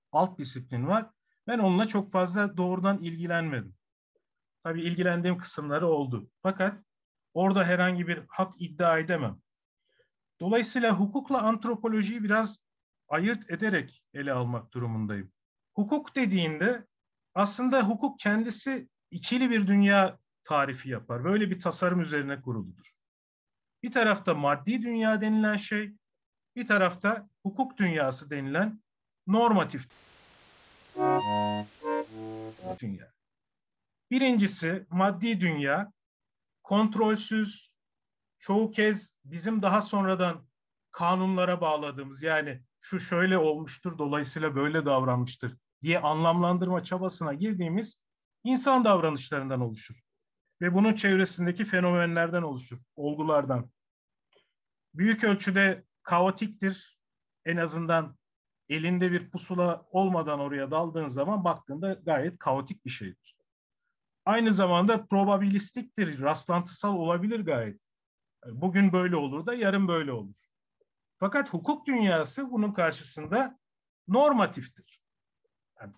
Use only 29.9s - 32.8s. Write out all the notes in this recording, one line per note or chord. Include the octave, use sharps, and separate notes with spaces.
C#3 D#4 F#4
G#2 A#5
D4 A#4 C5
A2
F2 A#2 F#3